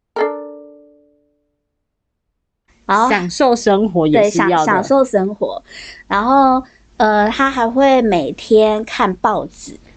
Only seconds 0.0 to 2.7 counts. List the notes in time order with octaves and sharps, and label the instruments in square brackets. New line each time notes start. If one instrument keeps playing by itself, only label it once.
[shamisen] D4 A4 A#4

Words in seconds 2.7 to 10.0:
然后享受生活也是要享受生活，然后呃，他还会每天看报纸